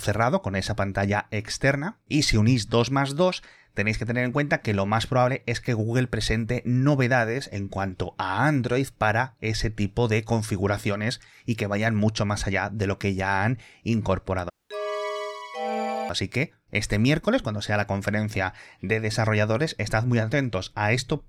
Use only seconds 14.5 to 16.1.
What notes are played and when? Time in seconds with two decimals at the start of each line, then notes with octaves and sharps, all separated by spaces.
14.70 G#4 D#5 B5 C#6 D6
15.54 A3 B4 D#5 G5 D7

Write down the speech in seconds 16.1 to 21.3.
Así que este miércoles, cuando sea la conferencia de desarrolladores, estad muy atentos a esto